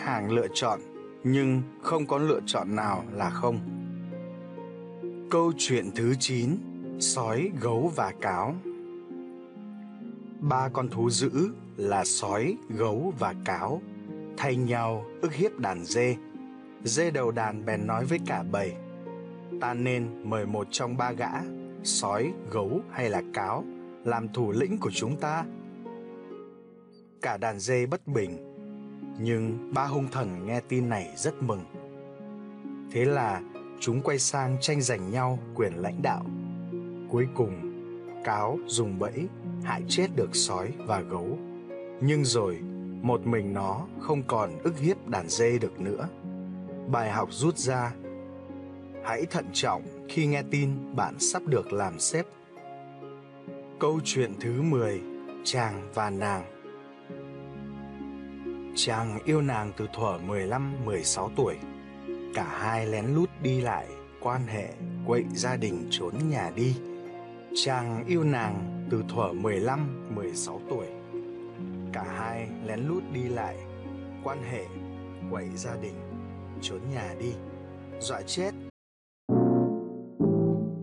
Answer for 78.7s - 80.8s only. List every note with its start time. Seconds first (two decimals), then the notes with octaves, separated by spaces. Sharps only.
79.29 B2 F#3 A3 C#4 F4
80.20 A2 E3 G3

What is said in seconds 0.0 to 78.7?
hàng lựa chọn nhưng không có lựa chọn nào là không. Câu chuyện thứ 9: Sói, gấu và cáo ba con thú dữ là sói, gấu và cáo thay nhau ức hiếp đàn dê. Dê đầu đàn bèn nói với cả bầy, ta nên mời một trong ba gã, sói, gấu hay là cáo, làm thủ lĩnh của chúng ta. Cả đàn dê bất bình, nhưng ba hung thần nghe tin này rất mừng. Thế là chúng quay sang tranh giành nhau quyền lãnh đạo. Cuối cùng, cáo dùng bẫy hại chết được sói và gấu nhưng rồi một mình nó không còn ức hiếp đàn dê được nữa bài học rút ra hãy thận trọng khi nghe tin bạn sắp được làm sếp câu chuyện thứ 10 chàng và nàng chàng yêu nàng từ thuở 15-16 tuổi cả hai lén lút đi lại quan hệ quậy gia đình trốn nhà đi chàng yêu nàng từ thuở 15, 16 tuổi. Cả hai lén lút đi lại, quan hệ, quậy gia đình, trốn nhà đi, dọa chết